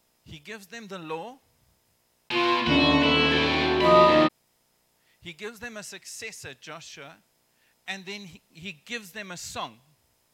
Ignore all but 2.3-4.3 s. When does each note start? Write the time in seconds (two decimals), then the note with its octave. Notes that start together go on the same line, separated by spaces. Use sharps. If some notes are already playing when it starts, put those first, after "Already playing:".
2.31 B2 F4
2.67 D#2 D3 C#4 F#4
3.03 E4 A4
3.32 F#4 A4 G5
3.81 C3 F3 D#5 B5
4.07 A#2 D#3